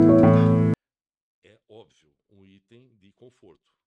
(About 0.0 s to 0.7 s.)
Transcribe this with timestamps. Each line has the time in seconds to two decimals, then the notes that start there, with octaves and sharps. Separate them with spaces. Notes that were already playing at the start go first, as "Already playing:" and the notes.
Already playing: A2 E3 B3 E4
0.09 C#5
0.23 A2 E3